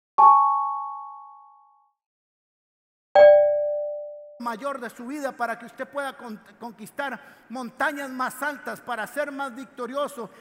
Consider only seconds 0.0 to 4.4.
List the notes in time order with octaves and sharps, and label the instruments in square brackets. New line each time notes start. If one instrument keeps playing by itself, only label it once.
[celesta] G#5 A5 C#6
[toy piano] D5 G5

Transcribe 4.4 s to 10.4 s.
mayor de su vida, para que usted pueda conquistar montañas más altas, para ser más victorioso,